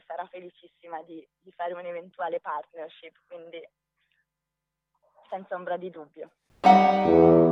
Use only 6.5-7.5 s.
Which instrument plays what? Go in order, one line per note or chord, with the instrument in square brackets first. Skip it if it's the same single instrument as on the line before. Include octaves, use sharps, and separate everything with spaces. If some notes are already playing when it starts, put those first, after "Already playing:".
[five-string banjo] G3 D#4 F#5
[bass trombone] E2